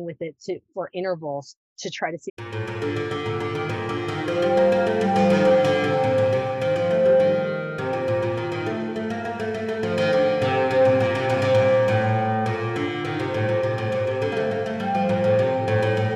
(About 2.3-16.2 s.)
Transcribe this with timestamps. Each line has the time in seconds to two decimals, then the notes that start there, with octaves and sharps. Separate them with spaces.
2.38 A#2
2.53 A2
2.67 A#2
2.82 D3
2.96 D3
3.11 D3
3.26 A#2
3.40 D3
3.55 D#3
3.69 A#2
3.89 D3
4.08 D#3
4.28 F3
4.42 G3
4.57 A#3
4.72 A#3
4.87 A3
5.01 G3
5.16 F3
5.30 D#3
5.45 D3
5.64 D3
5.84 C3
6.04 A#2
6.18 A#2
6.33 C3
6.62 D#3
6.76 F3
6.91 A3
7.06 G3
7.20 D#3
7.78 C3
7.93 A#2
8.08 A#2
8.22 A#2
8.37 D#3
8.52 D#3
8.66 A3
8.96 A3
9.10 A#3
9.25 A#3
9.40 A3
9.54 A3
9.69 A3
9.83 F3
9.98 D#3
10.13 D3
10.42 C3
10.71 C3
10.85 A#2
11.00 A#2
11.15 C3
11.29 A#2
11.42 C3
11.55 A#2
11.88 A2
12.46 A#2
12.76 D3
13.05 D#3
13.19 C3
13.34 A2
13.49 A#2
13.63 C3
13.78 A2
13.92 A#2
14.07 C3
14.22 D3
14.32 A#3
14.37 A3
14.51 A#3
14.66 A3
14.80 G3
14.95 F3
15.09 A#2
15.24 A2
15.39 C3
15.68 A2
15.82 A2
15.97 A2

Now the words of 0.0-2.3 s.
with it to for intervals to try to see